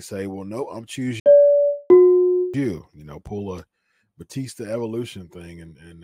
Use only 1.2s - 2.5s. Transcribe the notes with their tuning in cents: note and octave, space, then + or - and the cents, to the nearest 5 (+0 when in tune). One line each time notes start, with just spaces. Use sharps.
D5 -35
F#4 -40